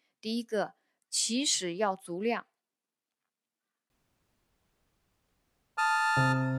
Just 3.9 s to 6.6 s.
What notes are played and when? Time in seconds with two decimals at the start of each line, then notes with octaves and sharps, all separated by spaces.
5.78 A5 D#6 F6
6.17 C3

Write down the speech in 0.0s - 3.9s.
第一个起始要足量，